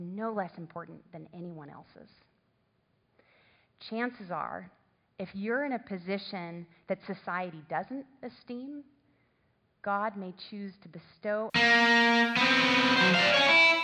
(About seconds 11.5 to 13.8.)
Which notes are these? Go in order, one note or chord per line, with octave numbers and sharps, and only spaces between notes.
A#3
B3 C4
F#3 C5
D5 F5
C#5 G#5
E4